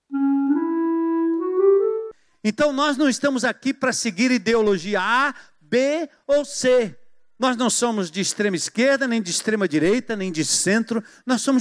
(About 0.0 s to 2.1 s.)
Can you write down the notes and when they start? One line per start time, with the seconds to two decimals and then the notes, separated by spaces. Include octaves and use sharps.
0.12 C#4
0.49 D4
0.55 E4
1.38 F#4
1.58 G4
1.79 A4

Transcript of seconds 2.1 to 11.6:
Então, nós não estamos aqui para seguir ideologia A, B ou C. Nós não somos de extrema esquerda, nem de extrema direita, nem de centro, nós somos